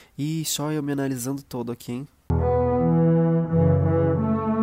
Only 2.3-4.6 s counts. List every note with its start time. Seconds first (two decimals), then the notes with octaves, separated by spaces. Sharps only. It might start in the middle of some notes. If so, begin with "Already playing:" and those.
Already playing: E2 B2
2.41 B3
2.77 E3
3.50 F#2 C#3 E3
3.86 E3
4.22 A3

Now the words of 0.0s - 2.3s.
E só eu me analisando todo aqui, hein?